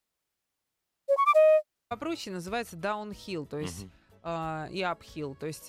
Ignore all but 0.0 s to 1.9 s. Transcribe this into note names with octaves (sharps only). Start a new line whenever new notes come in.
C#5
C#6
D6
D#5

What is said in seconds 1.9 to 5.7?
попроще называется downhill, то есть угу. э, и uphill. То есть